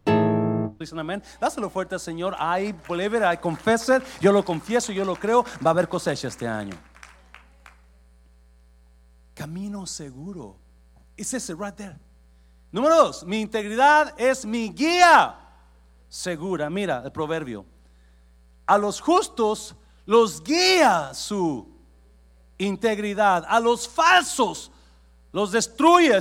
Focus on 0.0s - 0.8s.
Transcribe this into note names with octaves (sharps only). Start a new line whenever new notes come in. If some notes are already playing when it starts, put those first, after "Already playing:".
A2 D#3 E3 G#4 E5 A5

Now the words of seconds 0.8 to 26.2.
dicen amén, dáselo fuerte al Señor. I believe it, I confess. Yo lo confieso, yo lo creo. Va a haber cosecha este año. Camino seguro. Es ese right there. Número dos, mi integridad es mi guía segura. Mira el proverbio. A los justos los guía su integridad. A los falsos los destruye